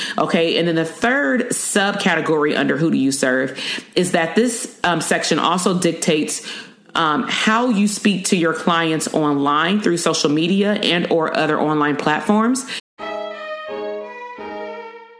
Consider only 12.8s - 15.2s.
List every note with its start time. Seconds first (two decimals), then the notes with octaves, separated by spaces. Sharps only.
12.99 G#3 D#4 G#4 E5
13.33 D#5
13.68 G#3 D#4 G#4 C#5
14.03 B4
14.38 G#3 D#4 G#4 A#4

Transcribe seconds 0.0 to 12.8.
Okay. And then the third subcategory under who do you serve is that this um, section also dictates um, how you speak to your clients online through social media and or other online platforms